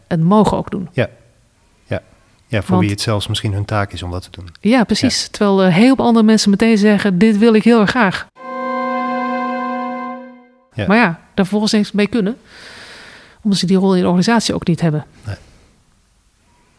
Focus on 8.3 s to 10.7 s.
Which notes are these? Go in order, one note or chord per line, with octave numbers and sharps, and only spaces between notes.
B3 C5